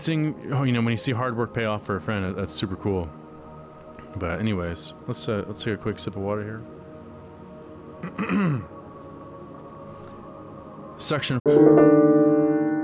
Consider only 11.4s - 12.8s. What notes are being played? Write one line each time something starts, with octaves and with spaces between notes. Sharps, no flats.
D3
D#3
D4
D4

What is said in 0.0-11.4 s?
seeing, oh, you know, when you see hard work pay off for a friend, that's super cool. But anyways, let's uh, let's take a quick sip of water here. Section